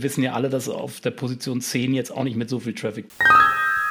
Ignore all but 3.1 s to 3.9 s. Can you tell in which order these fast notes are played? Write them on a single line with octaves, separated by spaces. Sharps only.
A#6 G6 D#6 E6 G#6